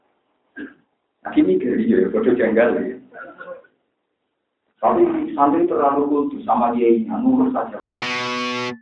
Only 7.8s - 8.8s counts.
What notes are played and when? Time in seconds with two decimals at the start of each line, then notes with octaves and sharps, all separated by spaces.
8.02 B2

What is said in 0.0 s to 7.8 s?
Lagi mikir ya, bodoh janggal ya. Tapi santri terlalu kultus sama dia ini, nurut saja.